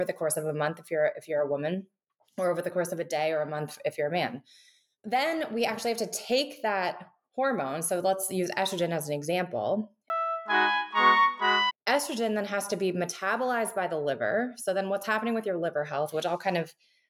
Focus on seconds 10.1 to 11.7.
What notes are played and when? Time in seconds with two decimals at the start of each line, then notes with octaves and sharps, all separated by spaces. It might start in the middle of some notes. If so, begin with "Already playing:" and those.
Already playing: E5
10.48 G#3 D#4 F#4 G#5 B5
10.94 G#3 B3 F#4 A#5 C#6
11.40 G#3 F#4 B5